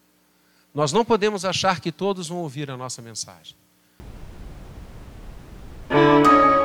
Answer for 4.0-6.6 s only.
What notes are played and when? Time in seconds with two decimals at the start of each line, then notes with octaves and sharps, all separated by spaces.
5.91 D3 E4
6.24 C#4 C#5 D#5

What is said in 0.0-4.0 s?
Nós não podemos achar que todos vão ouvir a nossa mensagem.